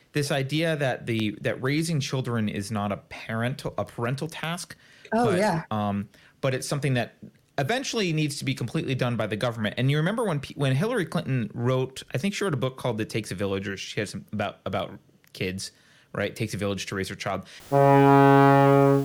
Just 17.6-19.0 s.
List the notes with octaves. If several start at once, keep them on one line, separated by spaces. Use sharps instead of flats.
C#3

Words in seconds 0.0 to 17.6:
this idea that the that raising children is not a parental a parental task. Oh, but, yeah. Um, but it's something that eventually needs to be completely done by the government. And you remember when when Hillary Clinton wrote, I think she wrote a book called "It Takes a Village," or she had some about about kids, right? It takes a village to raise her child.